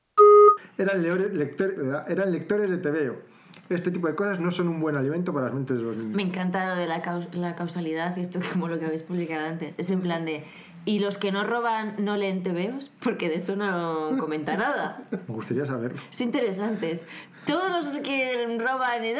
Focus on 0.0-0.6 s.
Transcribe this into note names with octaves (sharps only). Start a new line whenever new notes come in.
G#4